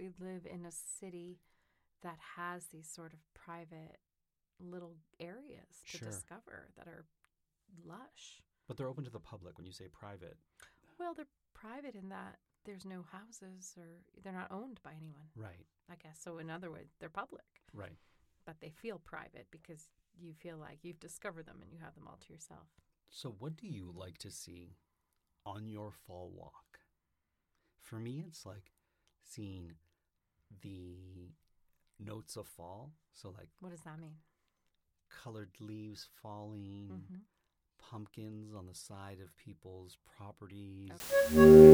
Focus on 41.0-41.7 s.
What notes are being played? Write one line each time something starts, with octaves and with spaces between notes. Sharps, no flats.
C#5
D#2
C#5